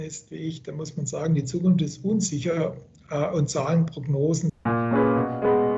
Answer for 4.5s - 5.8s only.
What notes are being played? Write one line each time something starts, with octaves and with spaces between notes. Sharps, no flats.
A#2
A#3 C#4 G#4 B4
B2
G#3 B3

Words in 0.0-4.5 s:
ist wie ich, dann muss man sagen, die Zukunft ist unsicher äh, und Zahlenprognosen